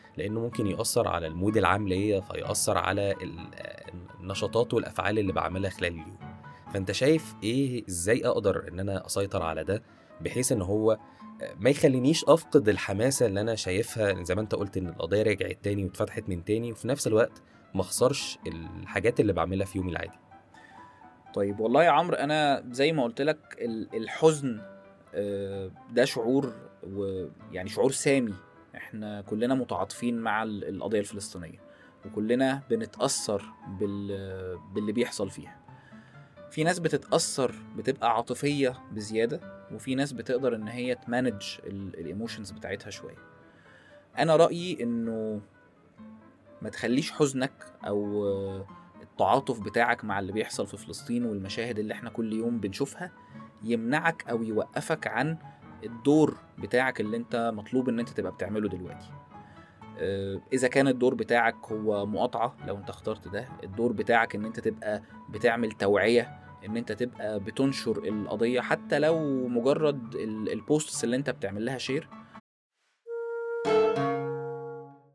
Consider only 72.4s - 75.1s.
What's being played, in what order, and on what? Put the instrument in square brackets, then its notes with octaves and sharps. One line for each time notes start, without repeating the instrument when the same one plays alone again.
[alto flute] A#4
[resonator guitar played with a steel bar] G2 A4 E5
C#3